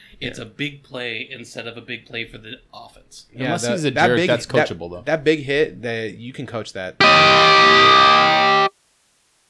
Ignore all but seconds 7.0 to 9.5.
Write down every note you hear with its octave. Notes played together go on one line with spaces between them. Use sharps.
G4 D#5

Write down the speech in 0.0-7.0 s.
it's a big play instead of a big play for the offense. Unless he's a jerk, that's coachable, that, though. That big hit, that you can coach that.